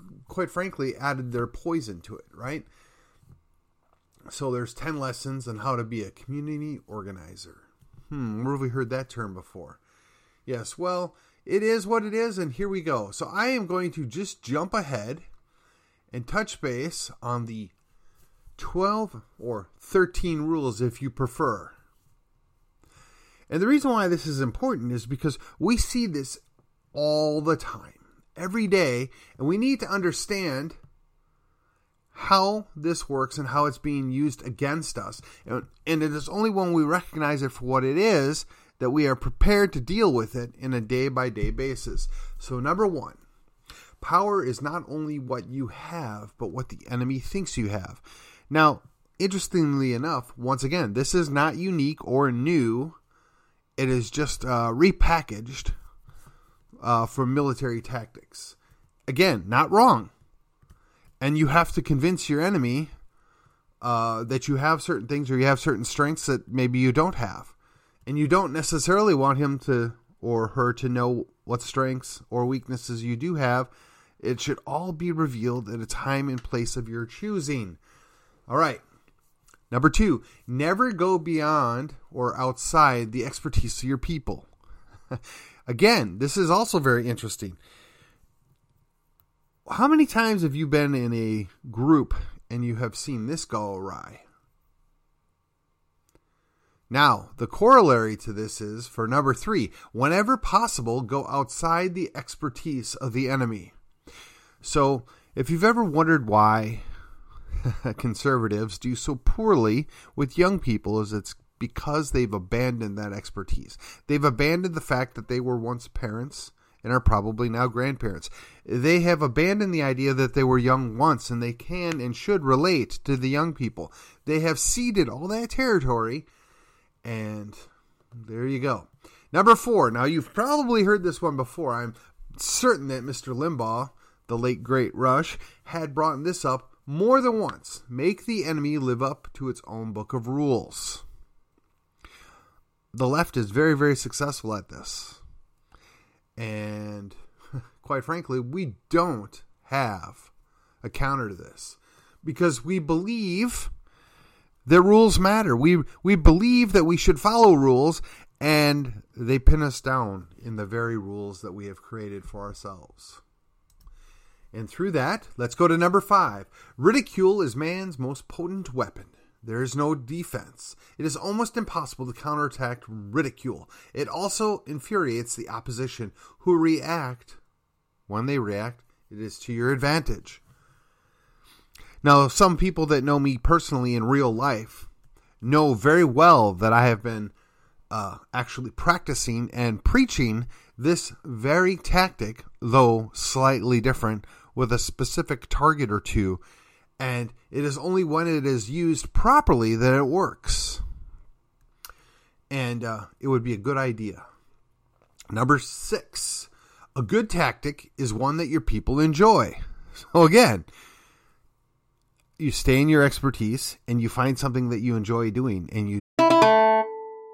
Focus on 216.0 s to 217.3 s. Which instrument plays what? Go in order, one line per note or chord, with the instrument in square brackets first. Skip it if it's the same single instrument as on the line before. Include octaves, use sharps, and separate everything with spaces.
[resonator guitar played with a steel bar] E4
E4
A3